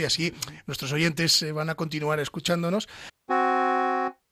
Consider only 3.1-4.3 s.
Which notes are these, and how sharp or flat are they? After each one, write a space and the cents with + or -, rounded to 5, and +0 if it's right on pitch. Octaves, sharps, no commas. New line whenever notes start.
C4 +0 F#4 +5 G#5 +10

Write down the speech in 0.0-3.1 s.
así nuestros oyentes eh, van a continuar escuchándonos.